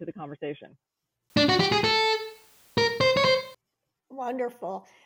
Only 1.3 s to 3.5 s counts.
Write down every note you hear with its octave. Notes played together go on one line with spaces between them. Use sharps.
D4
F#4
G4
G#4
A4
A#4
C5
C#5
C5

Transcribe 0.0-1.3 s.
the conversation.